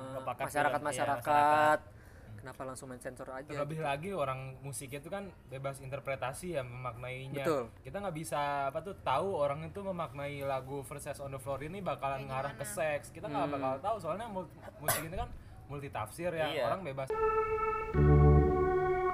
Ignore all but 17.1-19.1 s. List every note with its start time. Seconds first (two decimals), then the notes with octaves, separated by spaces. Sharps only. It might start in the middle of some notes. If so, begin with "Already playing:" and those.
Already playing: A4
17.94 D2 D3 F#4